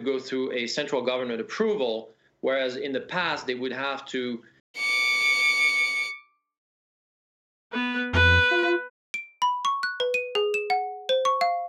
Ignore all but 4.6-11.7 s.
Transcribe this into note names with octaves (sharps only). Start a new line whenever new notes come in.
D6 C#7
B3 B4
F2 B4
F4
D7
B5
C#6
F#6
B4
D#7
G#4
E7
F#5
C5
C#6
F5